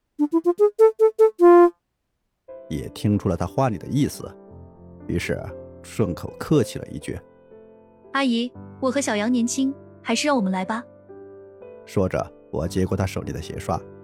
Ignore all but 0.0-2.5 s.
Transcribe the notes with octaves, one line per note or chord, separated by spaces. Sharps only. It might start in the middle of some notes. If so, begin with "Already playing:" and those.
D4
E4
F4
G#4
A4
A4
A4
F4